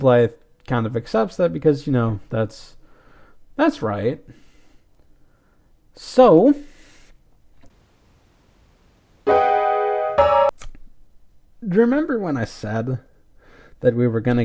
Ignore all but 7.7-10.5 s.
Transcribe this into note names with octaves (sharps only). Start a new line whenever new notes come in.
G#4 B4 D#5 F#5 G5
C#5 D5 G#5 A#5 E6